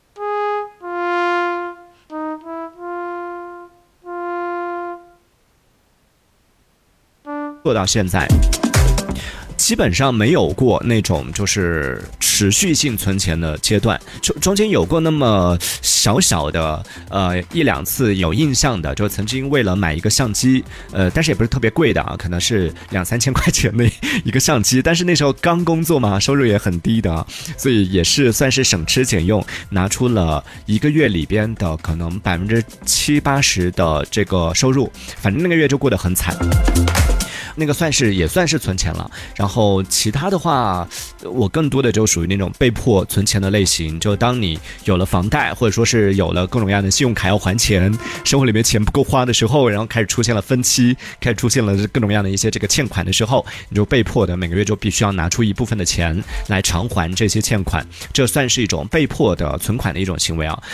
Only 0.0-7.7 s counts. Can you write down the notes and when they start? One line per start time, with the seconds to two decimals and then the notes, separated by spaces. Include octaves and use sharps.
0.19 G#4
0.83 F4
2.11 D#4
2.44 E4
2.76 F4
4.05 F4
7.27 D4